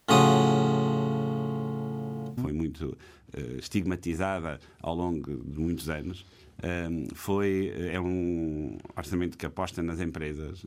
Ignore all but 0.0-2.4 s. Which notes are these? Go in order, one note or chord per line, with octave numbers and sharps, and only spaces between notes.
A2 C#3 F3 F#4 D#6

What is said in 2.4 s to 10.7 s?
foi muito uh, estigmatizada ao longo de muitos anos. foi, é um orçamento que aposta nas empresas,